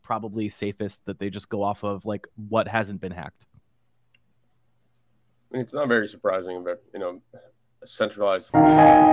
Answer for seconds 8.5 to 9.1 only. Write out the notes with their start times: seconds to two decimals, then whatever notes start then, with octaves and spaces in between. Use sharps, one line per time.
8.54 D#3 F5 A#5
8.78 D#5 G#5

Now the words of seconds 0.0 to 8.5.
probably safest that they just go off of like what hasn't been hacked. I mean, it's not very surprising, but you know, a centralized